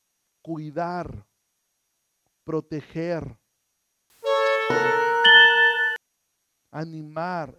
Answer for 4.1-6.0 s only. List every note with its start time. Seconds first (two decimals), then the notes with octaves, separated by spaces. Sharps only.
4.24 A4 C#5
4.70 A#4 F#6
5.24 A5 A6 F#7 G7